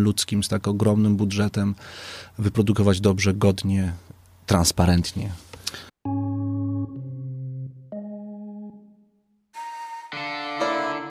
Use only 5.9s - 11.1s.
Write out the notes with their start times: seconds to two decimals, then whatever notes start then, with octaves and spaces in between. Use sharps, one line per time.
6.05 G#2 C#4
6.96 C3
7.92 G#3
9.55 A#5
10.13 D3 A4 F5
10.60 A#3 E4 A#4 D5